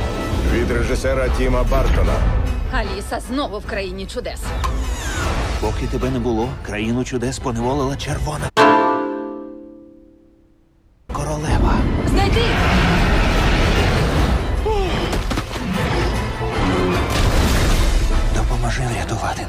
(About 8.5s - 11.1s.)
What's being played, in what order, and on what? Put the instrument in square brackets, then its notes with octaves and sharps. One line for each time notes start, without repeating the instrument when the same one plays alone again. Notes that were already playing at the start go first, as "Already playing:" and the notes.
[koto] A3 C4 D4 E4 F4 G4